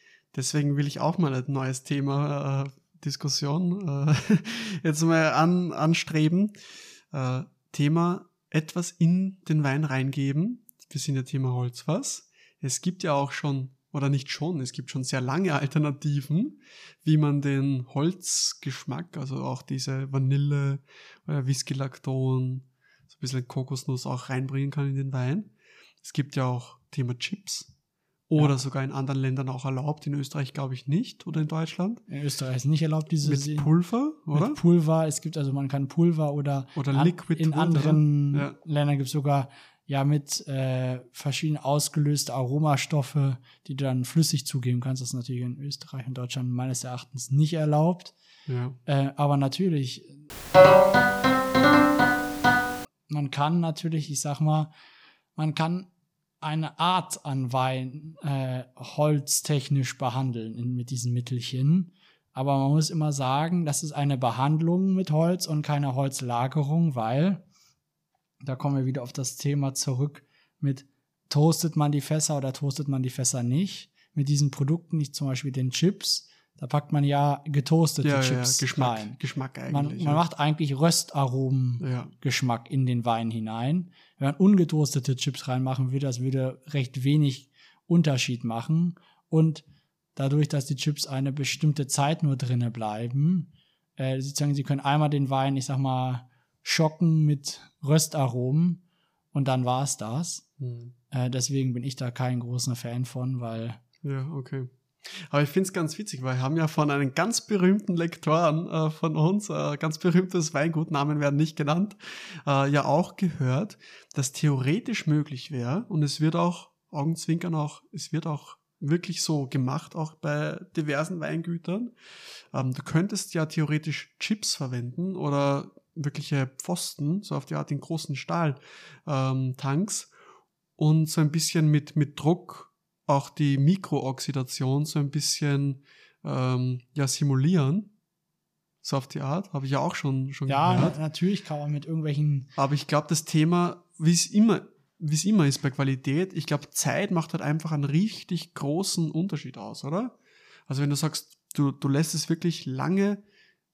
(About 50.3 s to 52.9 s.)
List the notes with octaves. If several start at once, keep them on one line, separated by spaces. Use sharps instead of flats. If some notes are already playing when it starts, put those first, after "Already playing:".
F#3
G3
B3
C4
C4
D4
C4
B3
B3